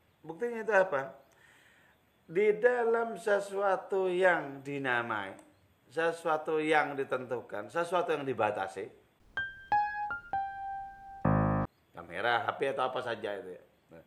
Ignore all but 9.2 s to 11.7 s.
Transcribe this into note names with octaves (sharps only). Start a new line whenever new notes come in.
G6
G#5
F6
G5
G#1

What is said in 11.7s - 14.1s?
kamera, HP atau apa saja itu ya.